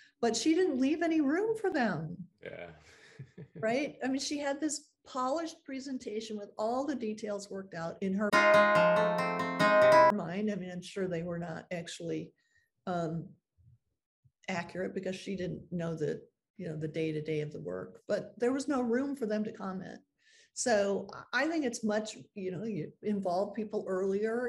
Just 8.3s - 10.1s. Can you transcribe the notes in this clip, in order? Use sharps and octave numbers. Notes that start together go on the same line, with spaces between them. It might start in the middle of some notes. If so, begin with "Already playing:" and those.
G#3 D#4 F4
G#3
F3
A3
C4
C4
G#3 D#4
C3
E4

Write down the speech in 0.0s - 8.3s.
But she didn't leave any room for them. Yeah. right? I mean, she had this polished presentation with all the details worked out in her